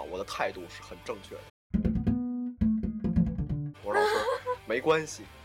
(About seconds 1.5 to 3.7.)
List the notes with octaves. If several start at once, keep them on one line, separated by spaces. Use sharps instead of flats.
G#3
C4
B3
B3
A3
G#3
F3
F3
E3
D3
D3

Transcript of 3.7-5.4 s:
我说：“老师，没关系，